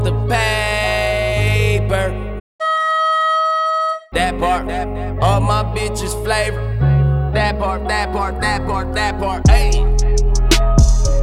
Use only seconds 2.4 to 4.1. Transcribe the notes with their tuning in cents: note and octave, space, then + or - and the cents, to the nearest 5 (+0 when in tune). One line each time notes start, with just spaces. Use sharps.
D#5 +40